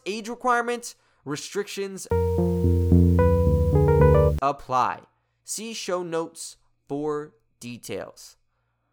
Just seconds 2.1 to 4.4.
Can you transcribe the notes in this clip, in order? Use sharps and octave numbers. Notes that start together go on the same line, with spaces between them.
F2 A#4
F3
F2
F2
D2 B4
D2
D3 G#4
A#4
D2 B4
D5